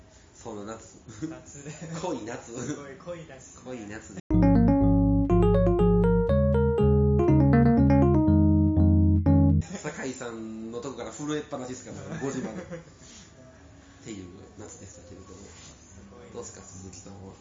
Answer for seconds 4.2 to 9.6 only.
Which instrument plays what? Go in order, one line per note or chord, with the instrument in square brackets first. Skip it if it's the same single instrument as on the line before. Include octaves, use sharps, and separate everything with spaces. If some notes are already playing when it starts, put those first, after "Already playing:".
[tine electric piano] G#1 G#2 F3 D#4
C#4
A#3
C#4
G#1 G#2 F3
G#1 G#2 F3 F4
G#4
C#5
F4
G#1 G#2 F3 G#4
A#4
D#2 C#3 G#3 C#5
A#4
D#2 C#3 G#3 G#4
F4
D#2 C#3 G#3 D#4
C#4
A#3
A#3
D#2 C#3 G#3 C#4
C#4
F4
D#4
F2 D#3 G#3
F2 D#3 G#3
F2 D#3 G#3 C#4